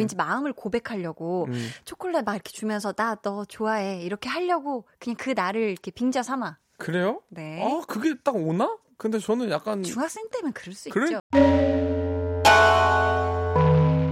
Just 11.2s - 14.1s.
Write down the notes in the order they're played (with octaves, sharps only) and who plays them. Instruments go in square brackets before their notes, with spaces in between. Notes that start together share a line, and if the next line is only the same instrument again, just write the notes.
[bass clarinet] F2 [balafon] C#4 C#5 D5
[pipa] G#3 A3 F#4
[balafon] D#3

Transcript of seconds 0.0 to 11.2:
왠지 마음을 고백하려고 음. 초콜릿 막 이렇게 주면서 나 너 좋아해. 이렇게 하려고 그냥 그 날을 이렇게 빙자 삼아. 그래요? 네. 아, 그게 딱 오나? 근데 저는 약간 중학생 때면 그럴 수 그런 있죠.